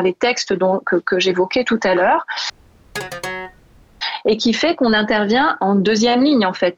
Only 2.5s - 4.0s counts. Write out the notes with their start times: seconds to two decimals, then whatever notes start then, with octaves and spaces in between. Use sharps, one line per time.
2.96 G#3
3.01 F#3
3.12 F3
3.24 F#3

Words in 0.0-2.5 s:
les textes que j'évoquais tout à l'heure,